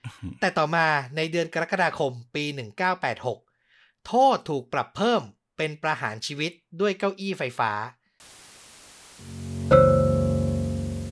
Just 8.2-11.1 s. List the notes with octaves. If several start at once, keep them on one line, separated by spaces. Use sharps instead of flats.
F#1
C#2 E3 C5 C#5 E6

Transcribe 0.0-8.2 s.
แต่ต่อมาในเดือนกรกฎาคมปี 1986 โทษถูกปรับเพิ่ม เป็นประหารชีวิตด้วยเก้าอี้ไฟฟ้า